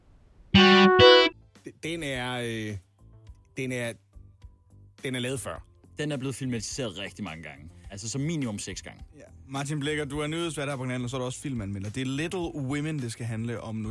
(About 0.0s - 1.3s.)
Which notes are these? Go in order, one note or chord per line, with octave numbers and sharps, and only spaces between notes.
G3 F#4
E4 B4